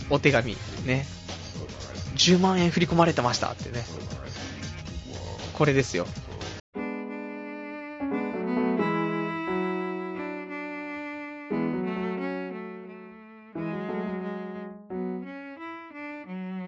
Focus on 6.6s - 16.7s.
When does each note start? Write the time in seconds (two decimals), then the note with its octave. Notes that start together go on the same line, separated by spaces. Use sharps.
6.75 G#3 B3 D4
7.09 D4
8.00 C#4
8.11 G#3 B3 D4
8.33 F#3 A3
8.46 B3
8.57 F#3 A3
8.79 E3 G#3 E4
9.47 F#3
10.15 D4
10.49 D4
11.50 E3 G#3 B3
11.73 F#3
11.85 A3
11.96 F#3
12.19 C#4
12.53 A3
12.87 A3
13.55 E3 G#3
13.72 F#3
13.88 F#3 A3
14.06 F#3
14.23 G#3
14.90 F#3 B3
15.24 C#4
15.59 E4
15.92 D4
16.26 F#3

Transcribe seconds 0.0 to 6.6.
お手紙、ね。10万円振り込まれてましたってね。これですよ。